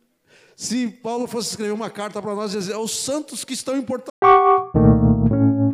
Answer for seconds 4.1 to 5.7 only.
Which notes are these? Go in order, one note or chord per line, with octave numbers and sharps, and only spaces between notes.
G4 F#5 C#6 D6
C2 A#2 D#3 A3 A#3
A2 C#4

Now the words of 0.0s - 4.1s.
Se Paulo fosse escrever uma carta para nós, dizer, os santos que estão em Porto